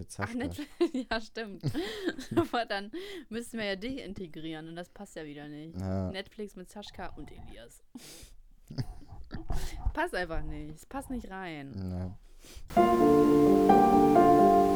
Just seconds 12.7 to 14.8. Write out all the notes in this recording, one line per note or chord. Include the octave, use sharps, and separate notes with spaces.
A#3 F4 F5
D3
D3
G3
A#3 G4 G5
D3
D3 F4 F5
G3